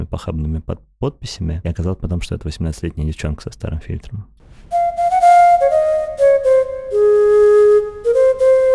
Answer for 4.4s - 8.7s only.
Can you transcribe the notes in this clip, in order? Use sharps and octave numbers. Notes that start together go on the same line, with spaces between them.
F5
F5
F#5
F5
C#5
D#5
C#5
C5
G#4
A#4
C5
C5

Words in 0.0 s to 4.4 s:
похабными под подписями, и оказалось потом, что это 18-летняя девчонка со старым фильтром.